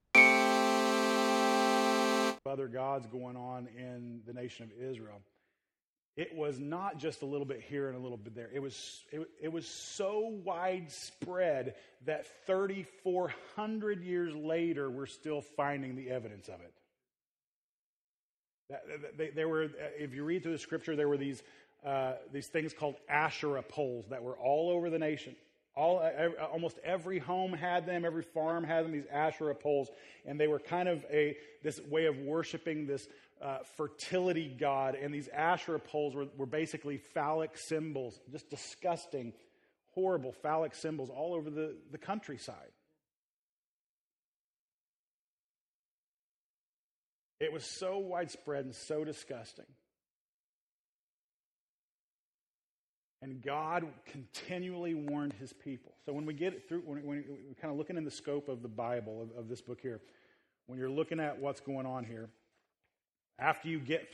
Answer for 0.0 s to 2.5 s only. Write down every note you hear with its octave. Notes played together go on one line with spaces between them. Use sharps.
A3 C4 G4 C#7 D7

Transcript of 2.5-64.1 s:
other gods going on in the nation of Israel. It was not just a little bit here and a little bit there. It was, it, it was so widespread that 3,400 years later, we're still finding the evidence of it. There were, if you read through the scripture, there were these, uh, these things called Asherah poles that were all over the nation. All, almost every home had them, every farm had them, these Asherah poles. And they were kind of a, this way of worshiping this uh, fertility god. And these Asherah poles were, were basically phallic symbols, just disgusting, horrible phallic symbols all over the, the countryside. It was so widespread and so disgusting. And God continually warned his people. So when we get through, when, when we're kind of looking in the scope of the Bible, of, of this book here, when you're looking at what's going on here, after you get